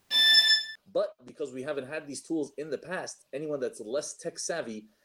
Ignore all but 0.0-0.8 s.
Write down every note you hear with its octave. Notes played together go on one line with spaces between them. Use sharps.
A6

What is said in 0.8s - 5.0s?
But because we haven't had these tools in the past, anyone that's less tech savvy